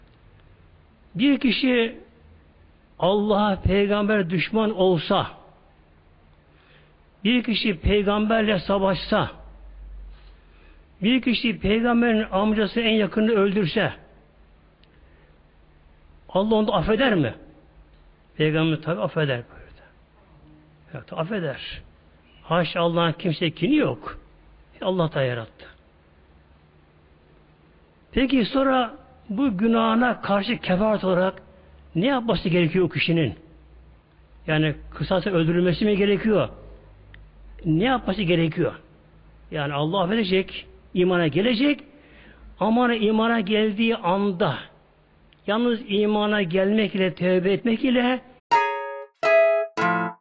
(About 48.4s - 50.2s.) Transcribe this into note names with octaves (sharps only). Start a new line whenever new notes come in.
G#4 C#5 A#5
G#4 E5
A2 F3